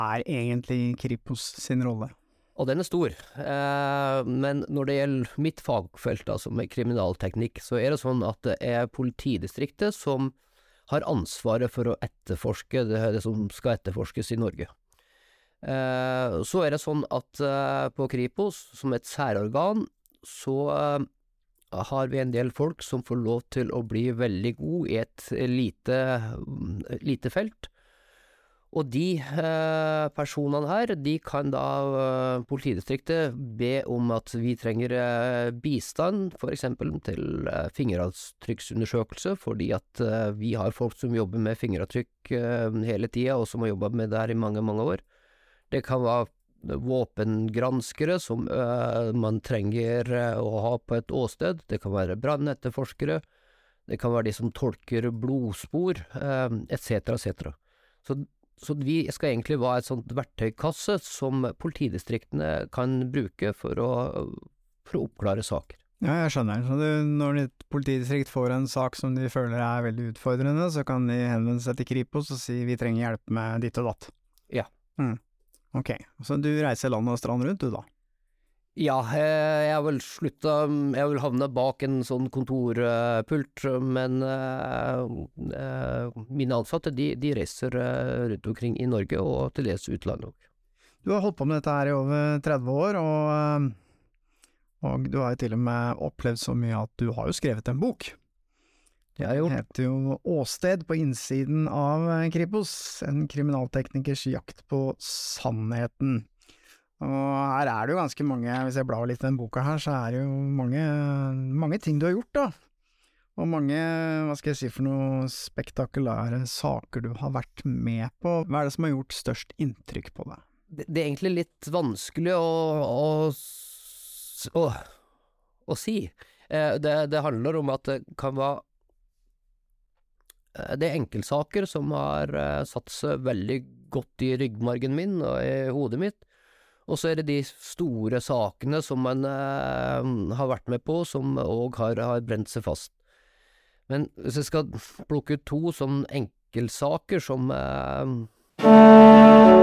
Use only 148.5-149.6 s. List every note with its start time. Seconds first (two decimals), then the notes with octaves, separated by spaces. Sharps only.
148.63 D3 A3
149.45 F#3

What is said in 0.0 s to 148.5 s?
er egentlig Kripos sin rolle? Og den er stor, eh, men når det gjelder mitt fagfelt, altså med kriminalteknikk, så er det sånn at det er politidistriktet som har ansvaret for å etterforske det, det som skal etterforskes i Norge. Eh, så er det sånn at eh, på Kripos, som et særorgan, så eh, har vi en del folk som får lov til å bli veldig god i et lite, lite felt. Og de personene her, de kan da politidistriktet be om at vi trenger eh, bistand, eksempel til eh, fingeravtrykksundersøkelse, fordi at vi har folk som jobber med fingeravtrykk hele tida, og som har jobba med det her i mange, mange år. Det kan være våpengranskere som eh, man trenger eh, å ha på et åsted, det kan være brannetterforskere, det kan være de som tolker blodspor, eh, etc., etc. Så så vi skal egentlig være et sånt verktøykasse som politidistriktene kan bruke for å, for å oppklare saker. Ja, jeg skjønner. Så du, når et politidistrikt får en sak som de føler er veldig utfordrende, så kan de henvende seg til Kripos og si vi trenger hjelp med ditt og datt. Ja. Mm. Ok, så du reiser land og strand rundt du da? Ja, eh, jeg har vel slutta Jeg vil havne bak en sånn kontorpult, men eh, eh, mine ansatte de, de reiser eh, rundt omkring i Norge og til dels utlandet òg. Du har holdt på med dette her i over 30 år, og, eh, og du har jo til og med opplevd så mye at du har jo skrevet en bok. Det har jeg gjort. Heter jo Åsted på innsiden av eh, Kripos, en kriminalteknikers jakt på sannheten. Og her er det jo ganske mange, hvis jeg blar litt i den boka her, så er det jo mange, mange ting du har gjort, da. Og mange, hva skal jeg si for noe, spektakulære saker du har vært med på. Hva er det som har gjort størst inntrykk på deg? Det, det er egentlig litt vanskelig å, å, å, å si. Eh, Det, det handler om at det kan være Det er enkeltsaker som har eh, satt seg veldig godt i ryggmargen min og i hodet mitt. Og så er det de store sakene som man eh, har vært med på, som òg har, har brent seg fast. Men hvis jeg skal plukke ut to sånn enkeltsaker som eh,